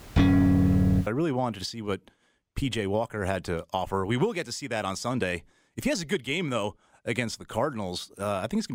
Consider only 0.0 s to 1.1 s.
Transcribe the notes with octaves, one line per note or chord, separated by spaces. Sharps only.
D1 F#2 C#4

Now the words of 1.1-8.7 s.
I really wanted to see what PJ Walker had to offer. We will get to see that on Sunday. If he has a good game though against the Cardinals, uh, I think it's gonna